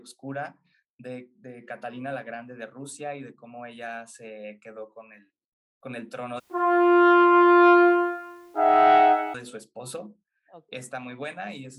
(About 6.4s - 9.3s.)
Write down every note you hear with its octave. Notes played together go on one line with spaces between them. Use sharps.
F4
D#4 G#4 E5 F#5 G5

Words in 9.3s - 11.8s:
de su esposo. Está muy buena y eso